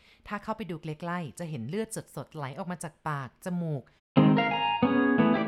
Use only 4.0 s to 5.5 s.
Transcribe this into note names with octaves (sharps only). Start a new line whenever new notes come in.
D#3 G#3 C4
A#4 F5
G#5 A#5
B3 C#4 G#4
E3 A3 B3
E4 G4 C5 D5